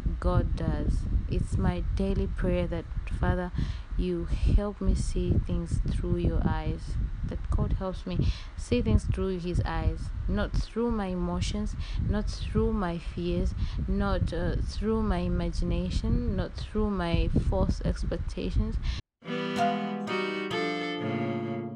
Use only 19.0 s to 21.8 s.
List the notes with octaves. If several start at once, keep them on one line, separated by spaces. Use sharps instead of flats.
E3 G3 B3
G#3 F#4 F5
G3 D#4 F#4
F3 D4 A4
A2 C#3 A#3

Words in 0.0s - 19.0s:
God does. It's my daily prayer that, Father, you help me see things through your eyes. That God helps me see things through His eyes, not through my emotions, not through my fears, not uh, through my imagination, not through my false expectations,